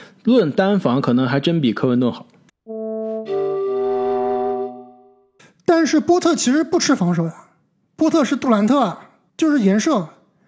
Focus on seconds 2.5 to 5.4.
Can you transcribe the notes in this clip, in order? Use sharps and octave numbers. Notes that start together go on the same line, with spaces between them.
A3
D3 G4
B2